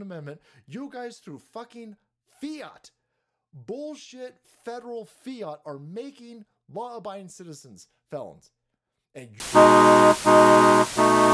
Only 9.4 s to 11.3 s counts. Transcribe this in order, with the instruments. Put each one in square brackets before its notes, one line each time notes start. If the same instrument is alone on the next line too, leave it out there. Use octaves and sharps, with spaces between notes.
[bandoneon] B2 G#3 D#4
B2 G#3 D#4
B2 A3 D#4